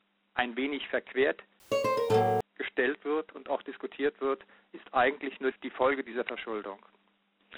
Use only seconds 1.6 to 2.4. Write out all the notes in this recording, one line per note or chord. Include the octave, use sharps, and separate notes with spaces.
C#5
C5
A#4
A2 F#3 A3 A#3 A4